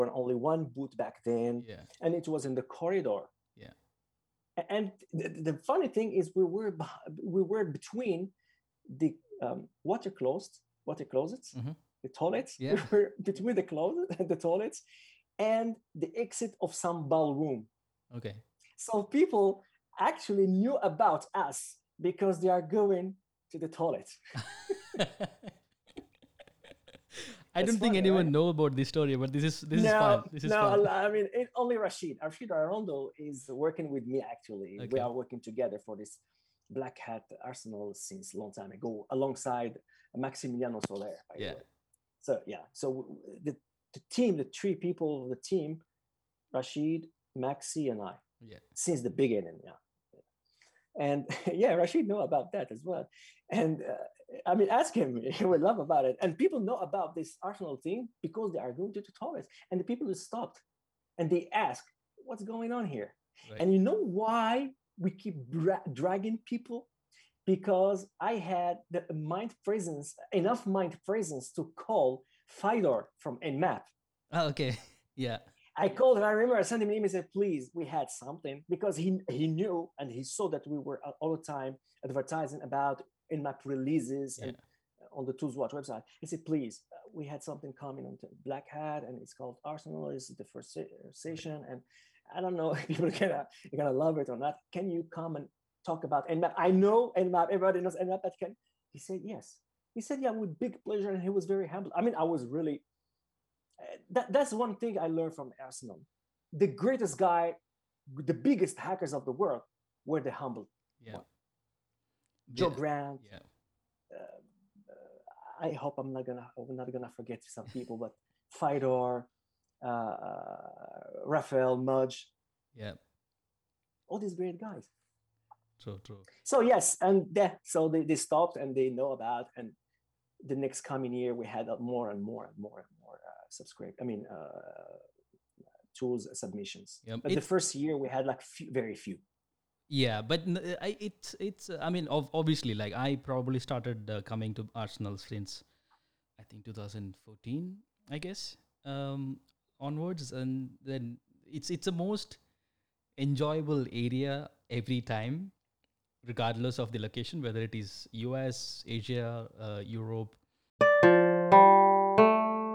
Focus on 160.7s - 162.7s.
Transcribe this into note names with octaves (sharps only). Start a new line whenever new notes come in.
D5
F3
G3
A3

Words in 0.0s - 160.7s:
were only one boot back then, yeah. and it was in the corridor Yeah. and the, the, funny thing is we were we were between the um, water closed water closets mm-hmm. the toilets yeah. we were between the closet and the toilets and the exit of some ballroom okay so people actually knew about us because they are going to the toilet I don't think anyone right? know about this story, but this is this no, is fun. This is no, fun. I mean it, only Rashid. Rashid Arondo is working with me actually. Okay. We are working together for this Black Hat Arsenal since a long time ago, alongside Maximiliano Soler. yeah. So yeah, so the, the team, the three people of the team, Rashid, Maxi, and I. Yeah. Since the beginning, yeah. And yeah, Rashid know about that as well. And uh, I mean, ask him. He would love about it. And people know about this Arsenal thing because they are going to the. And the people just stopped and they ask, what's going on here? Right. And you know why we keep dra- dragging people? Because I had the mind presence, enough mind presence to call Fyodor from Nmap. Oh, okay. Yeah. I called him. I remember I sent him an email and said, please, we had something because he he knew and he saw that we were all the time advertising about Nmap releases yeah. and on the Tools Watch website. He said, please, uh, we had something coming on Black Hat and it's called Arsenal. This is the first session. And I don't know if people are gonna, are gonna love it or not. Can you come and talk about Nmap? I know Nmap, everybody knows Nmap, but can, he said, yes. He said, yeah, with big pleasure. And he was very humble. I mean, I was really, uh, that, that's one thing I learned from Arsenal. The greatest guy, the biggest hackers of the world were the humble. Yeah. Joe yeah. Grand. Yeah. Uh, uh, I hope I'm not gonna I'm not gonna forget some people, but Fyodor, uh, uh, Raphael Mudge. Yeah. All these great guys. True, true. So yes, and yeah, so they, they stopped and they know about and the next coming year we had more and more and more and more uh, subscribe. I mean, uh, tools submissions. Yep. But the first year we had like few, very few yeah but I, it's it's i mean obviously like i probably started uh, coming to arsenal since i think 2014 i guess um onwards and then it's it's a most enjoyable area every time regardless of the location whether it is us asia uh, europe